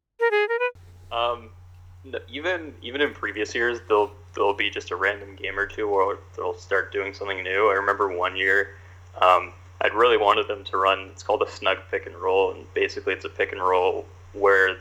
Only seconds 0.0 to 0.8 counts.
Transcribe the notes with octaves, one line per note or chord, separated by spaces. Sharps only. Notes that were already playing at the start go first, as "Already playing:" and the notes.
A#4
G#4
A#4
B4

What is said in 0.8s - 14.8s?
Um, even even in previous years, they'll there'll be just a random game or two where they'll start doing something new. I remember one year, um, I'd really wanted them to run. It's called a snug pick and roll, and basically it's a pick and roll where